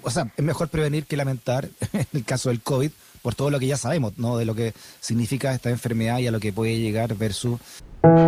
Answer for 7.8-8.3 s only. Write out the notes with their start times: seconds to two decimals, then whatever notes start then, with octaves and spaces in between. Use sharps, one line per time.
8.04 E3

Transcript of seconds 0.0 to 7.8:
O sea, es mejor prevenir que lamentar en el caso del COVID, por todo lo que ya sabemos, ¿no? De lo que significa esta enfermedad y a lo que puede llegar versus